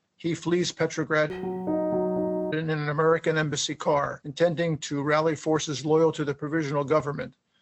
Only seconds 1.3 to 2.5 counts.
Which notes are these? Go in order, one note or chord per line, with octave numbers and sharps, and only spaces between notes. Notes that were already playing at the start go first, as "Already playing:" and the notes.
Already playing: F#3
F#3
D#4
F#3
D#4